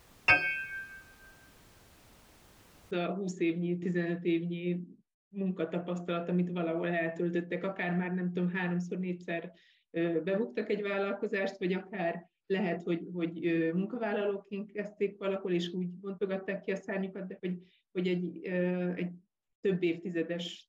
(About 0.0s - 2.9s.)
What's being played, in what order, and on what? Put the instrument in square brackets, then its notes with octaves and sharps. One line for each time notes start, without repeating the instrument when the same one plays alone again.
[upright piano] G6 C#7 D#7 E7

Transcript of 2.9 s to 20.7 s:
a 20 évnyi, 15 évnyi munkatapasztalat, amit valahol eltöltöttek, akár már nem tudom, háromszor, négyszer bebuktak egy vállalkozást, vagy akár lehet, hogy, hogy munkavállalóként kezdték valahol, és úgy bontogatták ki a szárnyukat, de hogy, hogy egy, egy több évtizedes